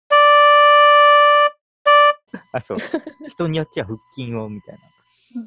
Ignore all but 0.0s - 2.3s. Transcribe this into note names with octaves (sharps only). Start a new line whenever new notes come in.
D5
D5